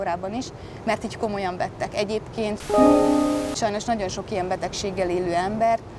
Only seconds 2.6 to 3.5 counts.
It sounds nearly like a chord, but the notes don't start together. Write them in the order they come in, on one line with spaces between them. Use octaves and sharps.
G#4 D#5 C4 D4